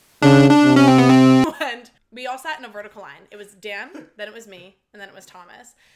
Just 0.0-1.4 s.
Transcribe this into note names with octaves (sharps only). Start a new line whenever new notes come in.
C#3 D4
D4
C3
C#4
C4
B3
C4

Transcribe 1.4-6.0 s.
went. We all sat in a vertical line. It was Dan, then it was me, and then it was Thomas.